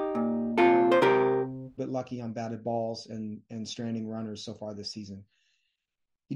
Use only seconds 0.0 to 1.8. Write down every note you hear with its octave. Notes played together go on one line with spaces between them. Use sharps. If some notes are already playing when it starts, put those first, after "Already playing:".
Already playing: D#4 G4
A#2
C3 F4 A4
C5
C3 G4 A#4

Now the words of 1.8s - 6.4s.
bit lucky on batted balls and, and stranding runners so far this season. He